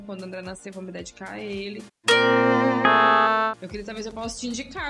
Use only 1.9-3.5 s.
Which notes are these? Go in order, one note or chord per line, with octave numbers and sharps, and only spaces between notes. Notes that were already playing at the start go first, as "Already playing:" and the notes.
A#2 C4 A#4 D5
A3 G#4